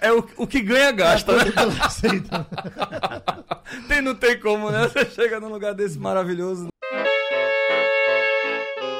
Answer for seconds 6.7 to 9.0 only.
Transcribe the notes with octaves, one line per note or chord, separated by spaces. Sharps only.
C5 D#5
E3 G#3 C4
A4 C#5
C3 A4 C#5
E3 G#3 C4
C3
E3 A3 C#4
A4
C3 G#4 C5